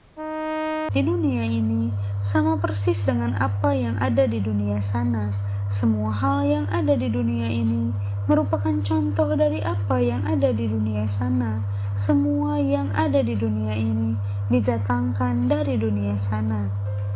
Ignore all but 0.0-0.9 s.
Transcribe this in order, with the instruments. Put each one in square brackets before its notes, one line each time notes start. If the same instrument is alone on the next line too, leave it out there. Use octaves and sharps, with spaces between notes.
[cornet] D#4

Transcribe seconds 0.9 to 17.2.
di dunia ini sama persis dengan apa yang ada di dunia sana. Semua hal yang ada di dunia ini merupakan contoh dari apa yang ada di dunia sana. Semua yang ada di dunia ini didatangkan dari dunia sana.